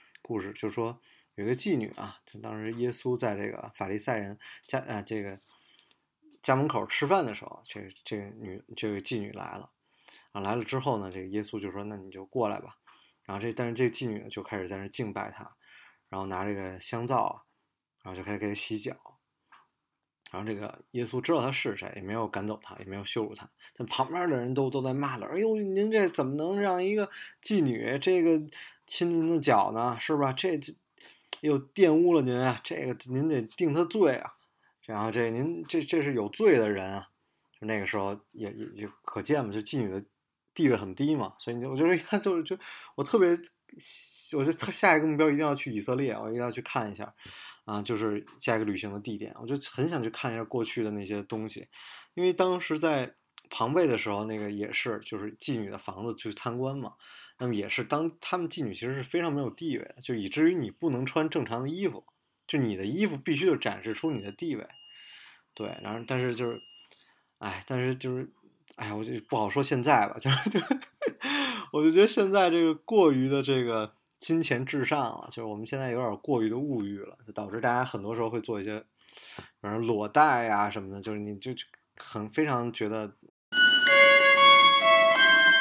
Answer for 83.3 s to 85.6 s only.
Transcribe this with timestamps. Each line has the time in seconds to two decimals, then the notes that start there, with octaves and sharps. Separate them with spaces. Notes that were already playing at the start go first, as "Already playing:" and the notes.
83.55 F#6
83.88 C#5 C7
84.37 C#6
84.82 E5 C#6
85.14 C6 G6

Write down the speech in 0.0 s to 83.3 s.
故事，就是说有一个妓女啊，当时耶稣在这个法利赛人家啊这个家门口吃饭的时候，这这个女这个妓女来了啊，来了之后呢，这个耶稣就说：“那你就过来吧。”然后这但是这个妓女呢就开始在那敬拜他，然后拿这个香皂啊。然后就开始给他洗脚，然后这个耶稣知道他是谁，也没有赶走他，也没有羞辱他。但旁边的人都都在骂他：“哎呦，您这怎么能让一个妓女这个亲您的脚呢？是吧？这这又玷污了您啊！这个您得定他罪啊！然后这您这这是有罪的人啊！就那个时候也也就可见嘛，就妓女的地位很低嘛。所以我觉得一看就是就我特别，我就他下一个目标一定要去以色列，我一定要去看一下。啊，就是下一个旅行的地点，我就很想去看一下过去的那些东西，因为当时在庞贝的时候，那个也是就是妓女的房子去参观嘛。那么也是当他们妓女其实是非常没有地位的，就以至于你不能穿正常的衣服，就你的衣服必须就展示出你的地位。对，然后但是就是，哎，但是就是，哎，我就不好说现在吧，就是就，我就觉得现在这个过于的这个金钱至上了，就是我们现在有点过于的物欲了，就导致大家很多时候会做一些，反正裸贷啊什么的，就是你就很非常觉得